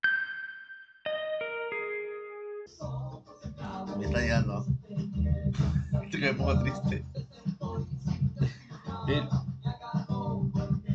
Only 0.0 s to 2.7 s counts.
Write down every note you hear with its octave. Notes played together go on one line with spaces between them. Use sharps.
G6
D#5
A#4
G#4